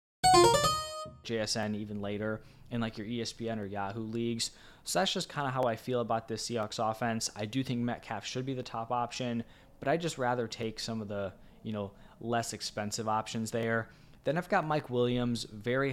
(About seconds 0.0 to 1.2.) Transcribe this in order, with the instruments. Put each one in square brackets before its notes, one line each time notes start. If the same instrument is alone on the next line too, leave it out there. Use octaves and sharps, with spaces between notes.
[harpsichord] F#5
F4
A#4
D5
D#5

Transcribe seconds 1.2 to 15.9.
JSN even later in like your ESPN or Yahoo leagues. So that's just kind of how I feel about this Seahawks offense. I do think Metcalf should be the top option, but I'd just rather take some of the, you know, less expensive options there. Then I've got Mike Williams, very